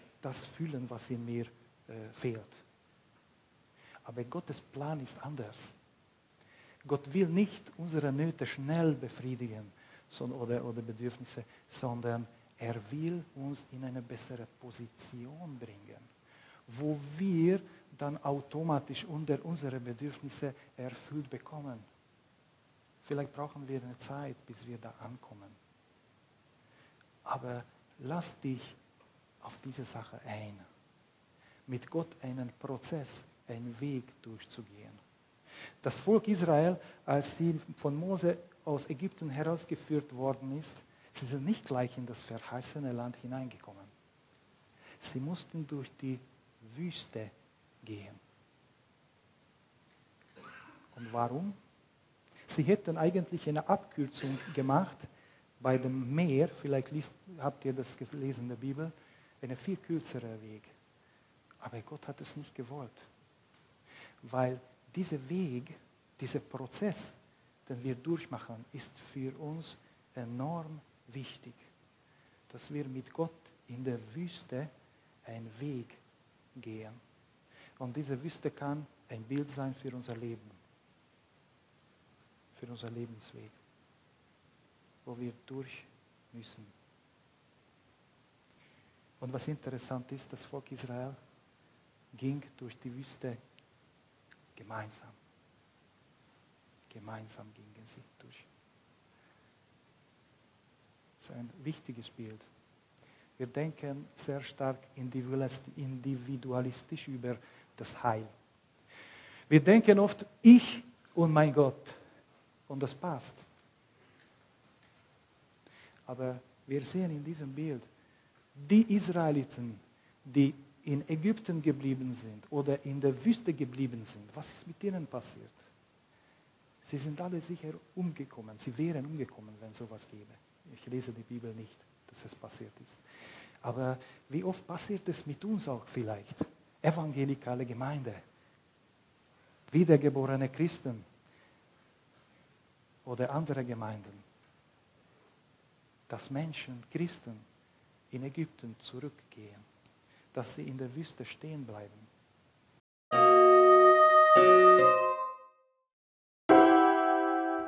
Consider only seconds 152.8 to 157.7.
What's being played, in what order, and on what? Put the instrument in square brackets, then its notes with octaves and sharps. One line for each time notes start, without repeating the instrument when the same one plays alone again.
[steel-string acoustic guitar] A#3 F#4 [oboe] D#5
[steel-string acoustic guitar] F#3 D4
C5
[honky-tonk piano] E4 G4 C5 F#5